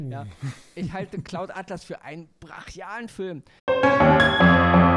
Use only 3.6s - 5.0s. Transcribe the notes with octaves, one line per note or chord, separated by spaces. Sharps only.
C5
C#4
D#2
G#6
F2
F2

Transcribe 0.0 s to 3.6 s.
Ja. Ich halte Cloud Atlas für einen brachialen Film.